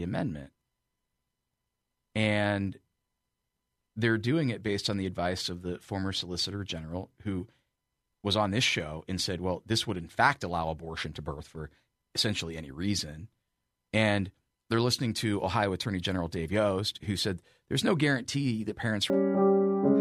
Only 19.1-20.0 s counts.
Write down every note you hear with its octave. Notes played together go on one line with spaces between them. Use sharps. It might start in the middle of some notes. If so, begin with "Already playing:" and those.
Already playing: G3 C#4 G4
G3 C#4 G4
C#3 G#3 C#4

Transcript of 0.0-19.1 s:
amendment. And they're doing it based on the advice of the former Solicitor General, who was on this show and said, well, this would in fact allow abortion to birth for essentially any reason. And they're listening to Ohio Attorney General Dave Yost, who said there's no guarantee that parents'